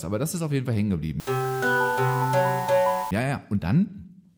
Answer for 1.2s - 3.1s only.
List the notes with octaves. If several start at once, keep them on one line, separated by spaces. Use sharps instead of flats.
C3
G6
B3 F#6
A5
C3 G5
A5
F#3
B5
F#3 A5
B5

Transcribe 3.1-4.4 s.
Ja, ja. Und dann